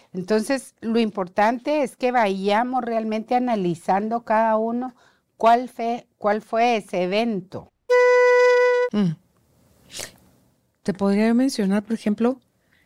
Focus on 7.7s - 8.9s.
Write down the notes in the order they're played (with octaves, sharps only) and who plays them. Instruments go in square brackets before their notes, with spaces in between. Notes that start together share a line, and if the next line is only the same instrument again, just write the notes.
[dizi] B4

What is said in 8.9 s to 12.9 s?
Mm. Te podría mencionar, por ejemplo,